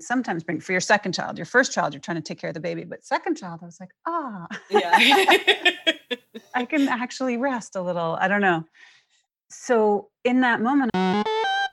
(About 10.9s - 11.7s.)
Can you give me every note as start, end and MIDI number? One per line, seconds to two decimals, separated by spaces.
10.94 11.13 54
11.14 11.22 56
11.26 11.43 69
11.44 11.66 79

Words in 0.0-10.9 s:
sometimes bring for your second child. Your first child, you're trying to take care of the baby, but second child, I was like, ah, yeah, I can actually rest a little. I don't know. So in that moment,